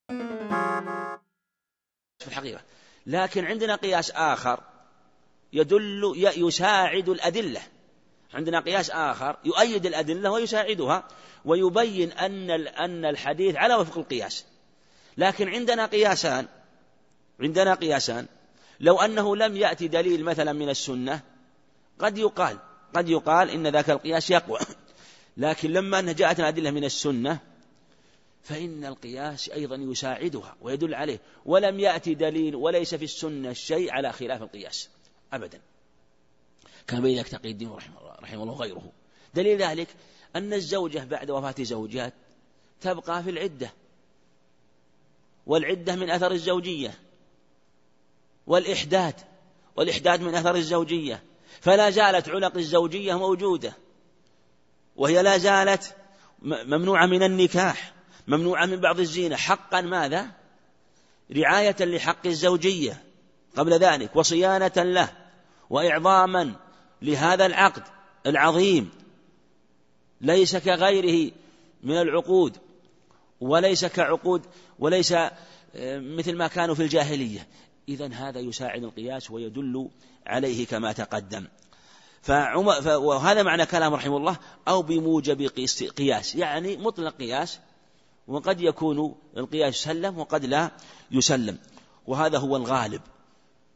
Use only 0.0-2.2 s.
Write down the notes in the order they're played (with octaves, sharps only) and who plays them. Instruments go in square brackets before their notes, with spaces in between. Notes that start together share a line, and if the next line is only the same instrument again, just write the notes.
[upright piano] B3
A#3
A3
G#3
[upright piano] F3 G3 [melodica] F4 G#4 C#5
[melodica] F4 G#4 C#5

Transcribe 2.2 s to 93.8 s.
في الحقيقة. لكن عندنا قياس آخر يدل يساعد الأدلة. عندنا قياس آخر يؤيد الأدلة ويساعدها ويبين أن أن الحديث على وفق القياس. لكن عندنا قياسان عندنا قياسان. لو أنه لم يأتي دليل مثلا من السنة قد يقال قد يقال إن ذاك القياس يقوى. لكن لما أنها جاءت الأدلة من السنة فإن القياس أيضا يساعدها ويدل عليه. ولم يأتي دليل وليس في السنة شيء على خلاف القياس أبدا. كان بين ذلك الدين رحمه الله, رحمه الله وغيره. دليل ذلك أن الزوجة بعد وفاة زوجها تبقى في العدة. والعدة من أثر الزوجية. والإحداد. والإحداد من أثر الزوجية. فلا زالت علق الزوجية موجودة. وهي لا زالت ممنوعة من النكاح. ممنوعة من بعض الزينة. حقا ماذا؟ رعاية لحق الزوجية. قبل ذلك وصيانة له وإعظاما لهذا العقد العظيم. ليس كغيره من العقود وليس كعقود وليس آه، مثل ما كانوا في الجاهلية. إذا هذا يساعد القياس ويدل عليه كما تقدم. وهذا معنى كلام رحمه الله أو بموجب قياس يعني مطلق قياس وقد يكون القياس يسلم وقد لا يسلم. وهذا هو الغالب.